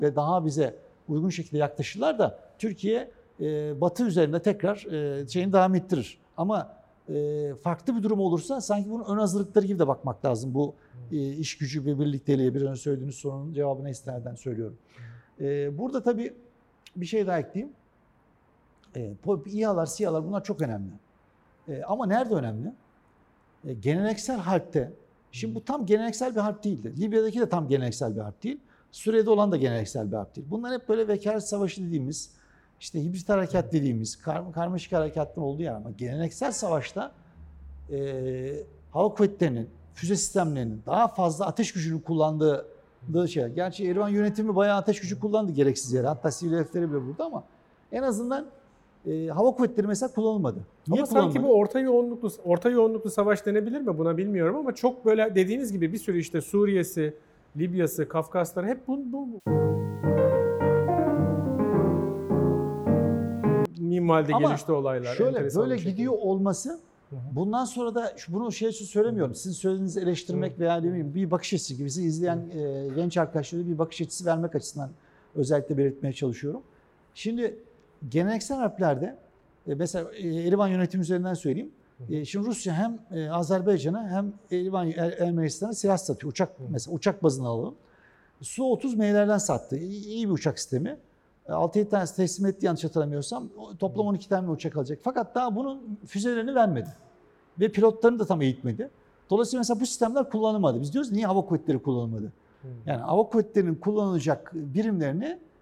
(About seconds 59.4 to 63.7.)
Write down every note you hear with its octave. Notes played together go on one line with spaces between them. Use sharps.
G#2 D#3 A#4
G2 D#3 A#4
C5
A#4
G2 D3 A#4
F4
D#4
D4
G2 D#3
C4
G#3
F2 D#3 G3
F2 D3 G#3
G2 D#3 A#3
C3 D#3 G#3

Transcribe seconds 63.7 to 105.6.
minvalde Ama gelişti olaylar. Şöyle böyle gidiyor olması. Bundan sonra da bunu şey söylemiyorum. Sizin söylediğinizi eleştirmek veya bileyim bir bakış açısı gibi bizi izleyen e, genç arkadaşlara bir bakış açısı vermek açısından özellikle belirtmeye çalışıyorum. Şimdi geleneksel harplerde e, mesela e, Erivan yönetimi üzerinden söyleyeyim. E, şimdi Rusya hem e, Azerbaycan'a hem Erivan Er- Ermenistan'a silah satıyor. Uçak mesela uçak bazını alalım. Su-30M'lerden sattı. İyi, iyi bir uçak sistemi. E, 6-7 tanesi teslim etti yanlış hatırlamıyorsam. Toplam 12 tane uçak alacak. Fakat daha bunun füzelerini vermedi. Ve pilotlarını da tam eğitmedi. Dolayısıyla mesela bu sistemler kullanılmadı. Biz diyoruz niye hava kuvvetleri kullanılmadı? Yani hava kuvvetlerinin kullanılacak birimlerini